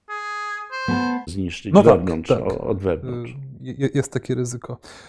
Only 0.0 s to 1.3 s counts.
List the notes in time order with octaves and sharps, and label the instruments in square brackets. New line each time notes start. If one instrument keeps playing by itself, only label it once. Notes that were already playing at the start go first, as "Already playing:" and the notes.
[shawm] G#4
C5
[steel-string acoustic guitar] B3 A5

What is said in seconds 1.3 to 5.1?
zniszczyć No tak, wewnątrz, tak. o- od wewnątrz. Y, je- Jest takie ryzyko.